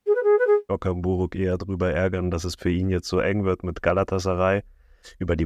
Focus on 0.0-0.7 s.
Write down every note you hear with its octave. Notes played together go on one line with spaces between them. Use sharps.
G#4
B4
G#4
B4
G#4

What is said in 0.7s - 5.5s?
Okan Buruk eher darüber ärgern, dass es für ihn jetzt so eng wird mit Galatasaray. Über die